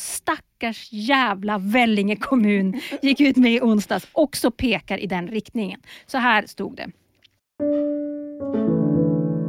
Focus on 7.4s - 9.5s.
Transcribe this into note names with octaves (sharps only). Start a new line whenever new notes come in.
D4
C#4
A3
E3
D3
E3